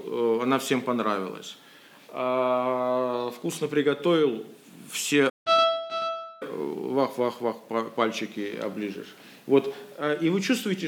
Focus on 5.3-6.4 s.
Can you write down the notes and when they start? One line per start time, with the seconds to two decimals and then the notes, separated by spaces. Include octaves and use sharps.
5.47 E5
5.91 E5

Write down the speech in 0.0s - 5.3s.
э, она всем понравилась. А вкусно приготовил, все